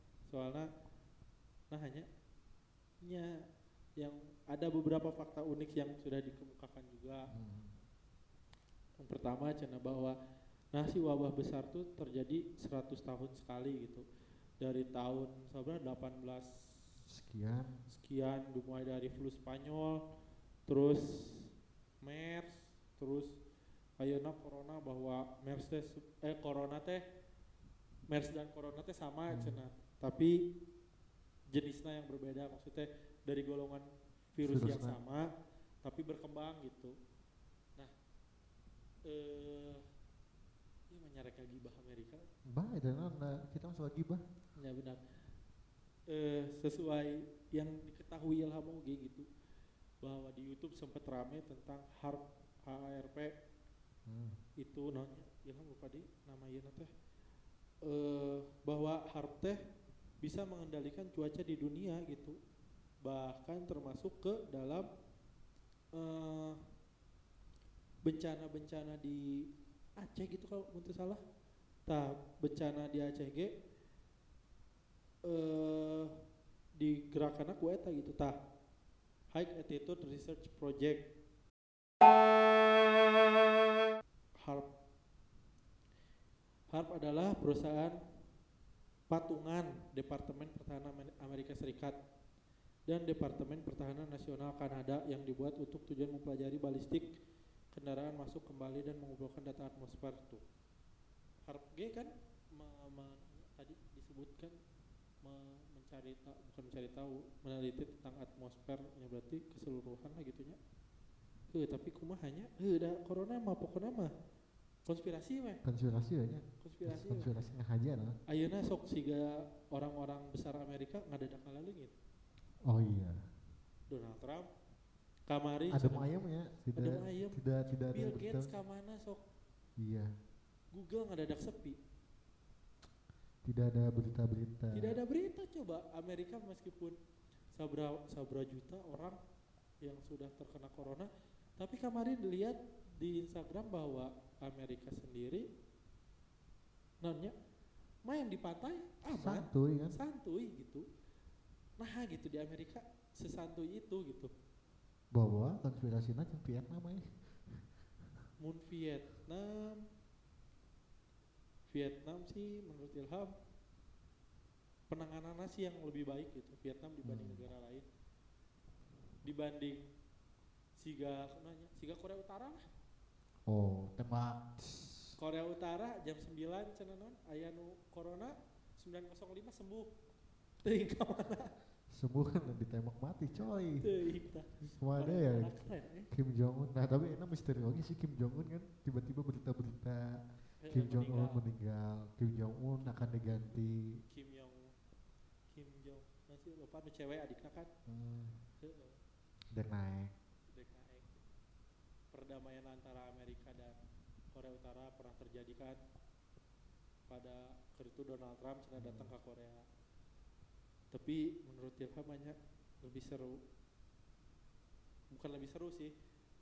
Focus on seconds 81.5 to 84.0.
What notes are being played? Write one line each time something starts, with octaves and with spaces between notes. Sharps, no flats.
A3 F#5 G5 A5